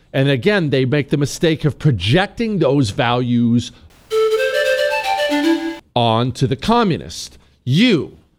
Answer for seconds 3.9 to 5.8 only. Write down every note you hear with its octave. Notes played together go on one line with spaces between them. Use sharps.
A4
A4
C5
D5
C5
D5
A5
G5
D5
D4
E4